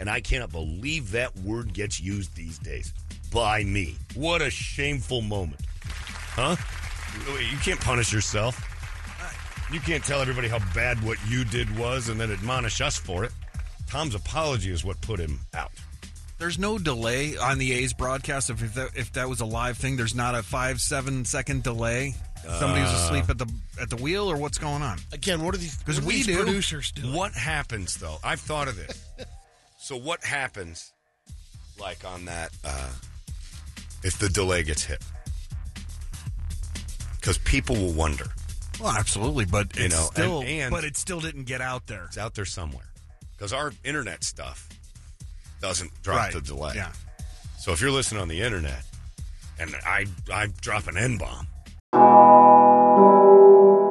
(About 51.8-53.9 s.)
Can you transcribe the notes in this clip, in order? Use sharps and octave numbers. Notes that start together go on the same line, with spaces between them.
B2 E3 G#3
G3 E4 A#5